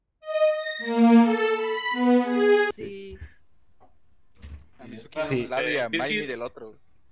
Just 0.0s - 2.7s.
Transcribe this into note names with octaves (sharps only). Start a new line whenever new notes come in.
D#5
A#6
A#3
A4
B5
B3
G#4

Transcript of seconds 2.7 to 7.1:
Sí. A Mizuki Sí. de un lado y a del otro.